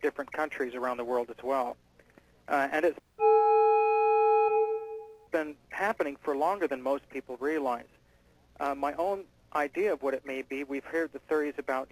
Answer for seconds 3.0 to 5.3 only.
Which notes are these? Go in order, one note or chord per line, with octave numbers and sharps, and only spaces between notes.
A4 G#5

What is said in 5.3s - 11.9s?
been happening for longer than most people realize. Uh, my own idea of what it may be, we've heard the theories about